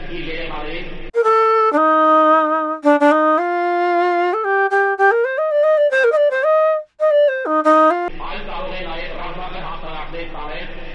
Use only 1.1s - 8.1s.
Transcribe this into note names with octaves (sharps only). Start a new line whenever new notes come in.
A#4
A4
D4
D#4
D4
D4
D#4
F4
A4
G4
G4
G4
A#4
C5
D#5
D5
D#5
D5
C5
A#4
D#5
D5
C5
D#5
D#5
D5
C5
D#4
D#4
F4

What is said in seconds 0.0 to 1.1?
իր երեխաներին,